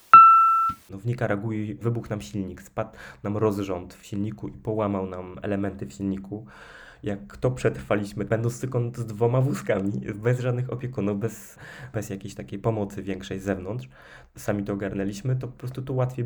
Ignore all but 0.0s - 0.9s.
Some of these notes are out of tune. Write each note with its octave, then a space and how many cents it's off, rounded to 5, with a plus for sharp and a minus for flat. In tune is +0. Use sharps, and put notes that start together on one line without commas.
E6 +25